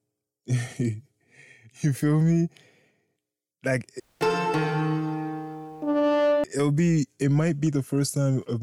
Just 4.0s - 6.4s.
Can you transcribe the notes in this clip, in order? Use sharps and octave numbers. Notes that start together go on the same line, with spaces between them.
F3 A4
D#3
D4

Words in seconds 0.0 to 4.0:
you feel me? Like